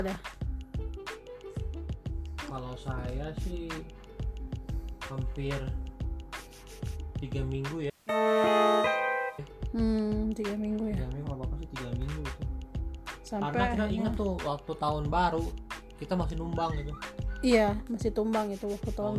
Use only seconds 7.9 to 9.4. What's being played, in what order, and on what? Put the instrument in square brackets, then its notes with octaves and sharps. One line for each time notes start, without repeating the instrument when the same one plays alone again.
[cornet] A3 [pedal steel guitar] A4 [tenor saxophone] D#5
[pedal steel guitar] F4 G#4
B4 C5 G5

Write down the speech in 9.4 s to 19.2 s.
ya. Hmm tiga minggu ya? Tiga minggu apa apa sih tiga minggu itu sampai karena kita ingat tuh waktu tahun baru kita masih numbang gitu. Iya masih tumbang itu waktu tahun